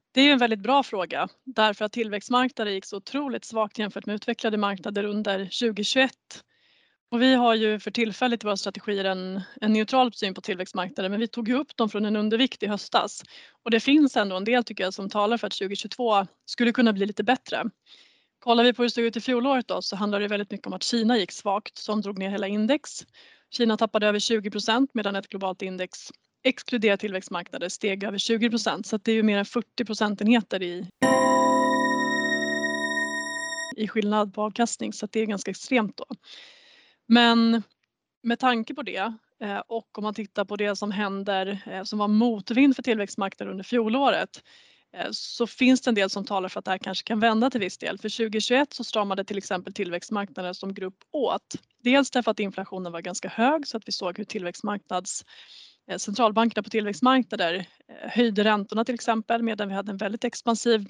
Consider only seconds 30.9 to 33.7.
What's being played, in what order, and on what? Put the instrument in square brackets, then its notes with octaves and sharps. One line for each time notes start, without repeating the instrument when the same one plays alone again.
[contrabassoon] D2 [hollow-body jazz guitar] C4 [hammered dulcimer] E4 [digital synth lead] A#6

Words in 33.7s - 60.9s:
i skillnad på avkastning så att det är ganska extremt då. Men med tanke på det eh, och om man tittar på det som händer eh, som var motvind för tillväxtmarknader under fjolåret Eh, så finns det en del som talar för att det här kanske kan vända till viss del. För 2021 så stramade till exempel tillväxtmarknaden som grupp åt. Dels därför att inflationen var ganska hög så att vi såg hur tillväxtmarknads eh, centralbankerna på tillväxtmarknader eh, höjde räntorna till exempel medan vi hade en väldigt expansiv